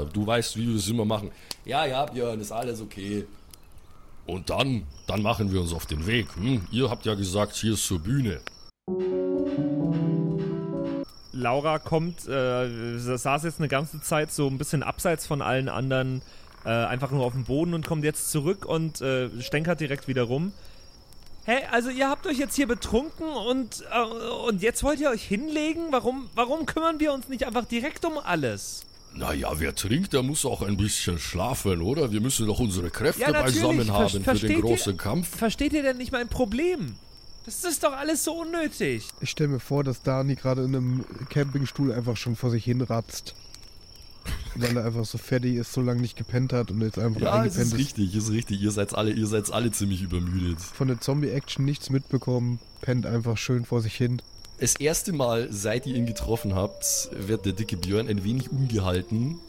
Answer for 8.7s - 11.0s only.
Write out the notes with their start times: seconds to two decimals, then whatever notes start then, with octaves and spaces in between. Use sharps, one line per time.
8.88 F#3
9.11 C#4
9.34 D4
9.57 D3
9.80 E3
10.04 G3
10.26 G3
10.50 E4
10.73 C#4